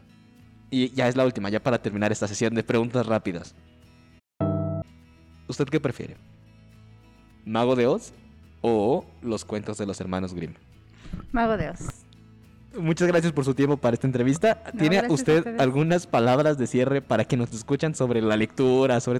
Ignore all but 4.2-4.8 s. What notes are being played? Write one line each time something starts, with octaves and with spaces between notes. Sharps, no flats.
G2 D#3 E5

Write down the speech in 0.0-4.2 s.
Y ya es la última, ya para terminar esta sesión de preguntas rápidas.